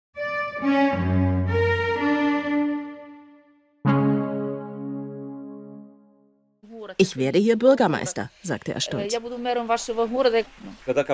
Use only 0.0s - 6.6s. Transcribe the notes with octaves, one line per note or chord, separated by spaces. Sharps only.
D5
C#4
F#2
A#4
D4
C#3 G#3 C#4